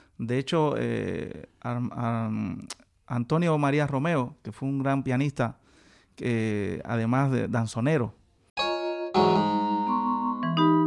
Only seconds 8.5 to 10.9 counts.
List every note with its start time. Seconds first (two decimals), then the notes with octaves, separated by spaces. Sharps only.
8.57 F4 C#5 D#5 G#5 A#5
9.15 E2 G#2 F#3 G#5 A#5 C#6
9.36 G#2 G3 D#4
9.87 B3 C6 C#6
10.43 E3
10.57 D#4 G4 B5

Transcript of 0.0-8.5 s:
De hecho, eh, Antonio María Romeo, que fue un gran pianista, que además de danzonero,